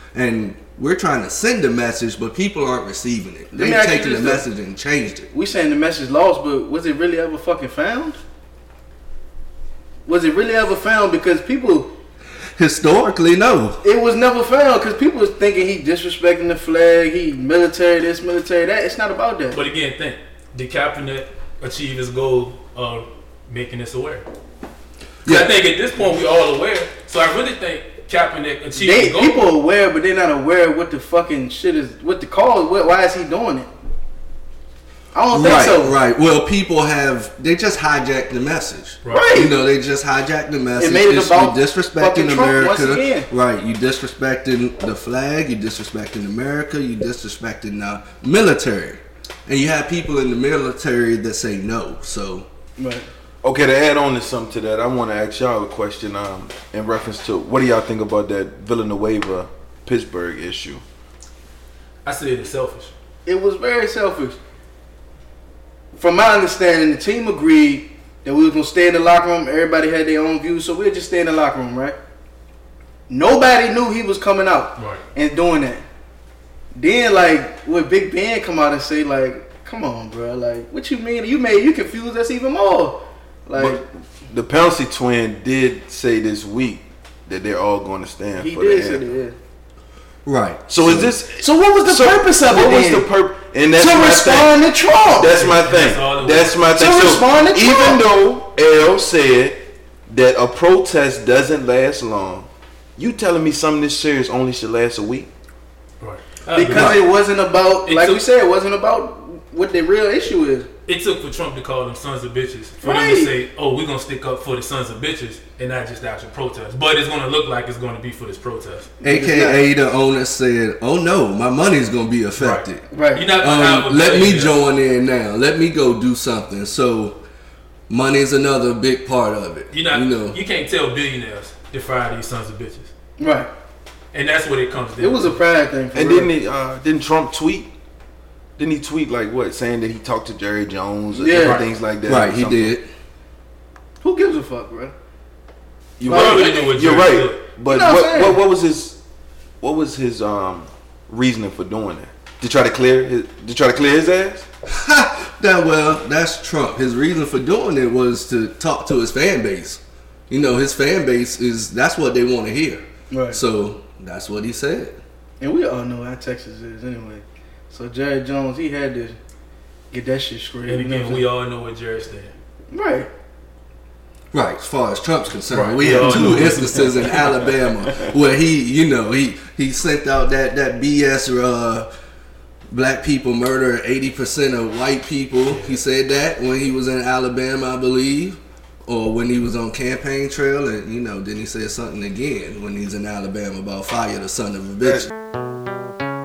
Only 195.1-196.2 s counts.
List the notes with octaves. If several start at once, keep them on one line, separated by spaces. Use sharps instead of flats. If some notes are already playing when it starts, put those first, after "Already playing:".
Already playing: A3
B2
G3
C#3 C#4